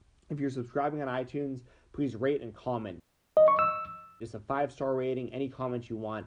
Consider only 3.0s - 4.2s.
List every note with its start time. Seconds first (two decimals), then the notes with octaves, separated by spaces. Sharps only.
3.37 D#5
3.48 C#6
3.59 E6